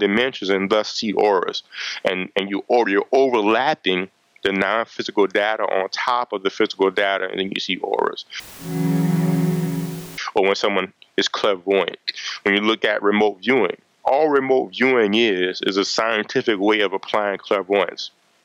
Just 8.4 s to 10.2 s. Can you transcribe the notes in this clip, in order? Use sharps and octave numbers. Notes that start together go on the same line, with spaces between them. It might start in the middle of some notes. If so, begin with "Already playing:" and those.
C#3 E3 F#3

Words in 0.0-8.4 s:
dimensions and thus see auras. And and you or you're overlapping the non-physical data on top of the physical data, and then you see auras.